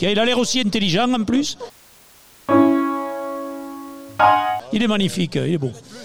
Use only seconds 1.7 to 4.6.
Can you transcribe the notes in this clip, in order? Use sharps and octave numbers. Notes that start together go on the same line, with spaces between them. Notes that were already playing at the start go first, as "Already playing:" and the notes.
C#4 E4
D#5 F#5 G#5 A#5 C6 F6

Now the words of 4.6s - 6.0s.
Il est magnifique, il est beau.